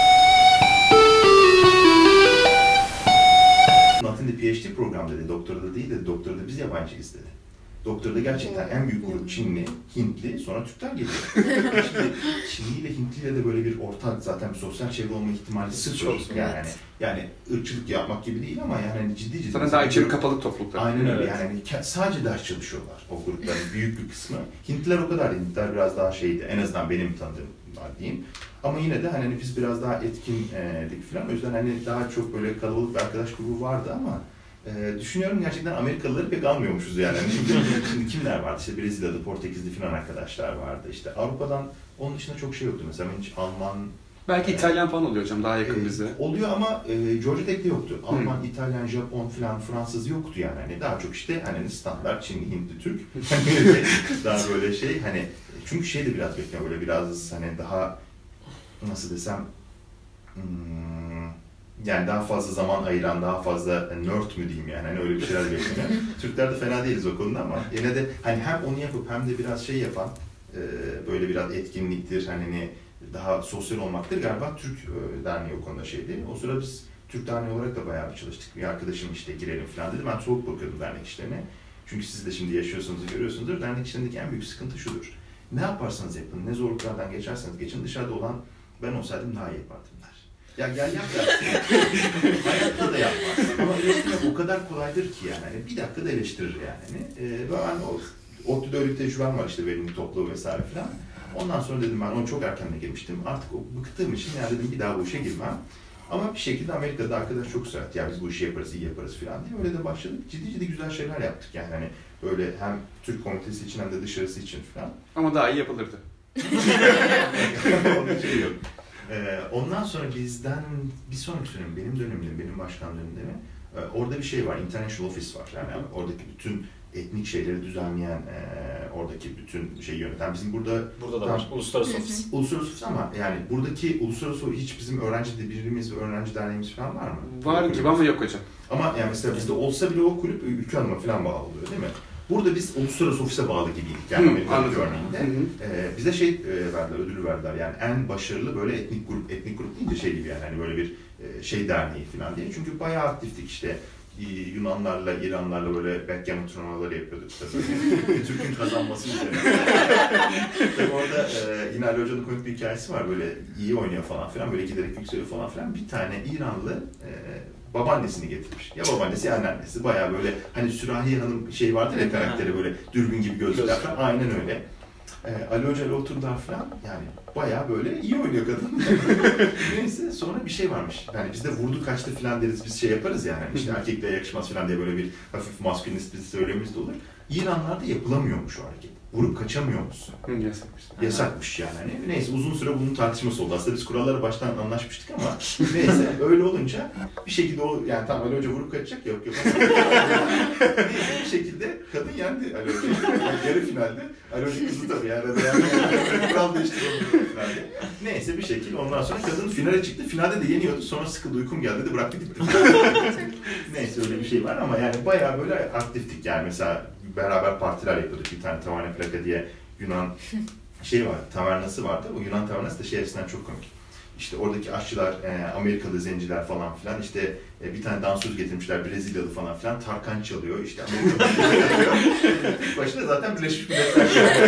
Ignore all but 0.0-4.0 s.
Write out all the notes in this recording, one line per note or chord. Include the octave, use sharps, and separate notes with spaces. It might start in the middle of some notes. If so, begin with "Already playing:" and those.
Already playing: F#5
G5
A4
G4
F#4
F#4
E4
G4
B4
G5
F#5
F#5